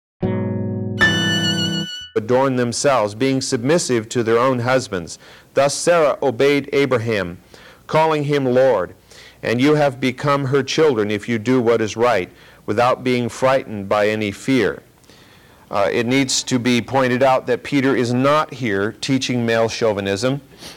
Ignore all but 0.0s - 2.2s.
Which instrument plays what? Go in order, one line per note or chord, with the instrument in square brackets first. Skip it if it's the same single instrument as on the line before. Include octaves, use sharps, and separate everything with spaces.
[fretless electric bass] G#2 B2 F#3
[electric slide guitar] G2 E3 [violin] F#6 [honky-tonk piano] A6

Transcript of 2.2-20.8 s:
adorn themselves, being submissive to their own husbands. Thus Sarah obeyed Abraham, calling him Lord. And you have become her children if you do what is right, without being frightened by any fear. Uh, it needs to be pointed out that Peter is not here teaching male chauvinism.